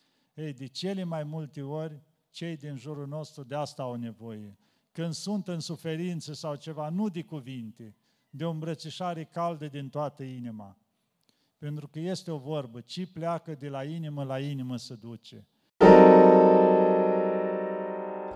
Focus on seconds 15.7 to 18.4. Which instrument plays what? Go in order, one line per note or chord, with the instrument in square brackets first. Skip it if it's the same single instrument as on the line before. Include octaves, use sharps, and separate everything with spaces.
[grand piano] F#3 G3 C4 D#4 A4 A#4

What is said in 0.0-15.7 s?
Ei, de cele mai multe ori, cei din jurul nostru de asta au nevoie. Când sunt în suferință sau ceva, nu de cuvinte, de o îmbrățișare caldă din toată inima. Pentru că este o vorbă, ce pleacă de la inimă la inimă se duce.